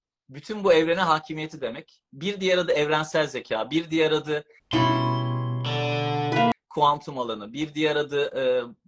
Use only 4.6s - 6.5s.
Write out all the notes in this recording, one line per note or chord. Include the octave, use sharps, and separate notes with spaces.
B2 G3 C#4 E4 C6
D3
A#3 B4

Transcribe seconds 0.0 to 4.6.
bütün bu evrene hakimiyeti demek. Bir diğer adı evrensel zeka, bir diğer adı